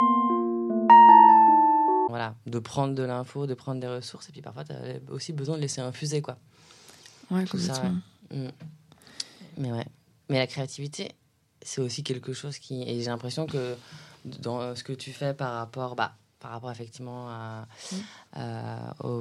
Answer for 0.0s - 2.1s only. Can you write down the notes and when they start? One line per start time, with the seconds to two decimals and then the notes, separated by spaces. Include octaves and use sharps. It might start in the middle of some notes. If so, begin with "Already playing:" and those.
Already playing: A#3 B3 C6
0.30 F4
0.70 A3
0.90 A#5
1.08 E4 A5
1.29 A5
1.48 D#4
1.88 F#4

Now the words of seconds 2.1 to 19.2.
voilà, de prendre de l'info, de prendre des ressources, et puis parfois, tu as aussi besoin de laisser infuser. quoi. Ouais, Tout ça. Mm. Mais ouais. Mais la créativité, c'est aussi quelque chose qui. Et j'ai l'impression que dans euh, ce que tu fais par rapport. Bah, par rapport effectivement au